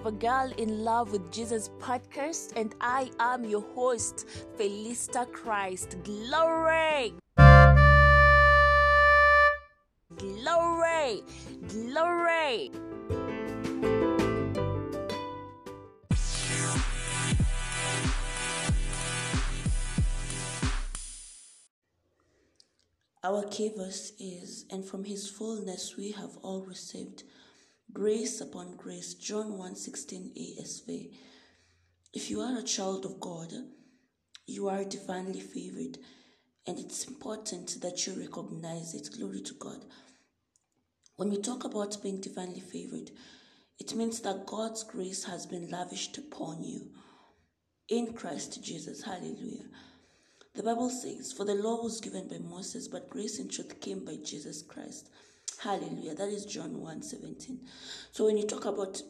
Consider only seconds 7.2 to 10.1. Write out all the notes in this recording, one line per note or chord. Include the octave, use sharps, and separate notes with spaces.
C#2 C5 D5 F5
D5